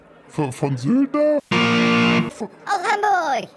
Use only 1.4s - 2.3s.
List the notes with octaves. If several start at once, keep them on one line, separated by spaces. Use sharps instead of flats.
F3 A#3